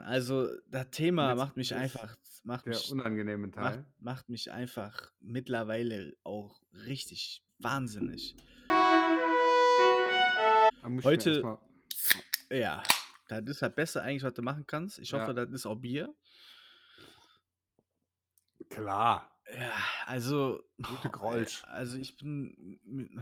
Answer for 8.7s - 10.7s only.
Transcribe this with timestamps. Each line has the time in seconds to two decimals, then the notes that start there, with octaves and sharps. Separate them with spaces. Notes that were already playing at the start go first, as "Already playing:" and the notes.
Already playing: E4 F#4
9.19 B4
9.78 F#4
10.09 F#5
10.39 A4 E5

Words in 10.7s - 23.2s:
Heute- Ja, das ist halt besser eigentlich, was du machen kannst. Ich hoffe, Ja. das ist auch Bier. Klar. Ja, also. Gute Grolsch. Also ich bin.